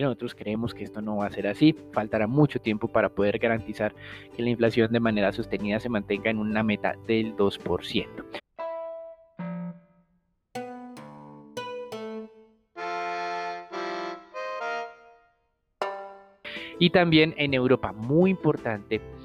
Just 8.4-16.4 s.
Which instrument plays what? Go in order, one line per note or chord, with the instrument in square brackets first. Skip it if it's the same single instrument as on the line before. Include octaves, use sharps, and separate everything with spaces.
[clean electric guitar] E5 B5
F3 A#5
[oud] B3
D2
B4
A3
[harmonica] F3 F4 A4
F3 G3 E4
C5 D#5
A#4 D#5 F5
[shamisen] G3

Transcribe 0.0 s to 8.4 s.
Nosotros creemos que esto no va a ser así. Faltará mucho tiempo para poder garantizar que la inflación de manera sostenida se mantenga en una meta del 2%.